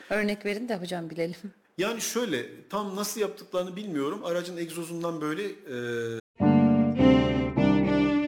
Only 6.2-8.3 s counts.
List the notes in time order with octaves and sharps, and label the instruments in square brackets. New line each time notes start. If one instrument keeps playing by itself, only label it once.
[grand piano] G2 D3 A3 D4 [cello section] A#3
[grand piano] D2 C3 G3 D4 [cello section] C4
[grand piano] C2 C3 D#3 G3 C4 [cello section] D4
[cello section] D4